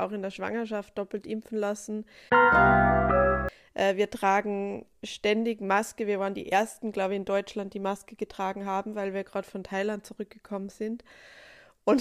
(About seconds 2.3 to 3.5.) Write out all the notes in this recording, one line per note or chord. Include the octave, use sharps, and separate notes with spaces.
B3 B4 A#5 C6 F6
C2 D#4 F4 G4 E5
G4 C#5 D#6 E6